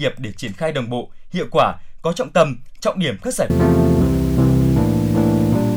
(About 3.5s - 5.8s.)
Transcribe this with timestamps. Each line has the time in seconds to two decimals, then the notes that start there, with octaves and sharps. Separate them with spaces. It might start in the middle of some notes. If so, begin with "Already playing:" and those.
Already playing: E2 C3 F3 A3
3.60 E2 C3 F3 A3
3.99 C2 C3 E3
4.38 C2 C3 E3
4.76 A2 E3 A#3 D4
5.15 A2 E3 A#3 D4
5.52 A#2 G3 D4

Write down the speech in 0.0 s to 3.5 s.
nghiệp để triển khai đồng bộ, hiệu quả có trọng tâm, trọng điểm các giải